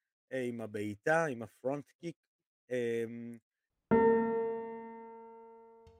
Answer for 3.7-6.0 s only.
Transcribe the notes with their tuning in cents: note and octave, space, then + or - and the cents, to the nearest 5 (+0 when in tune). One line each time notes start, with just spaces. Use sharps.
A#3 -40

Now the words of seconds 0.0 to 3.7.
אה, עם הבעיטה, עם הפרונט קיק. אמ,